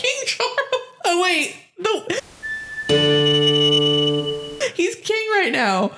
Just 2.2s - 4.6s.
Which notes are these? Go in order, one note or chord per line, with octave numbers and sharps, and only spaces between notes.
A6
D3 F#7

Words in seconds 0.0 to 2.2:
King Charles? Oh wait, no,